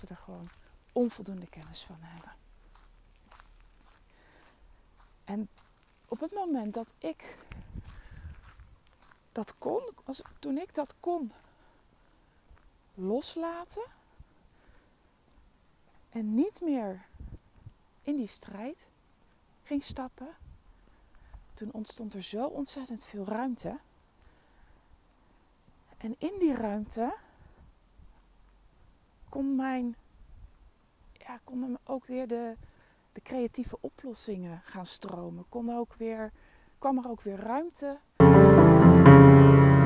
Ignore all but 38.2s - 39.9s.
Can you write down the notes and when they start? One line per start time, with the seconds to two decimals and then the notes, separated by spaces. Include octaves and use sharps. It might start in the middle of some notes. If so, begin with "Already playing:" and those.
Already playing: F2 C#3 A4
38.34 G3
38.58 E3
38.82 F2
39.06 C#3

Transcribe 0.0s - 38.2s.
er gewoon onvoldoende kennis van hebben. En op het moment dat ik dat kon, als, toen ik dat kon loslaten en niet meer in die strijd ging stappen, toen ontstond er zo ontzettend veel ruimte. En in die ruimte kon mijn, ja, konden ook weer de, de creatieve oplossingen gaan stromen. Kon ook weer, kwam er ook weer ruimte